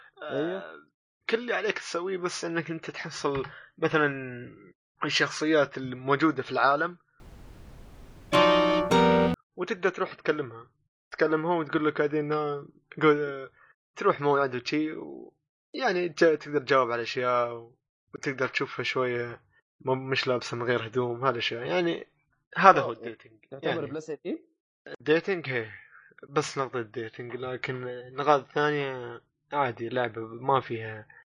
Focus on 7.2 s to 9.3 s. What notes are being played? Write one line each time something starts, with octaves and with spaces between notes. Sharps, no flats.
F3 F#3 D#4 D5
F2 G3 B3 A#4